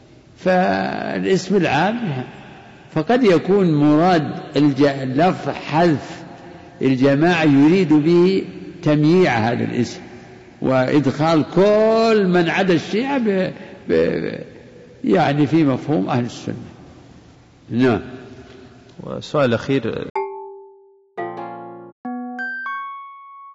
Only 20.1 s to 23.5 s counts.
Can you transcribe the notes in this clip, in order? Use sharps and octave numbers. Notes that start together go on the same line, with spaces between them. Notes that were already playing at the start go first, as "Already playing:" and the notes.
G4 G#5 A5
A#2 F3 C4 A4 F5
A#3 C#4 F4
B3
G6
C#6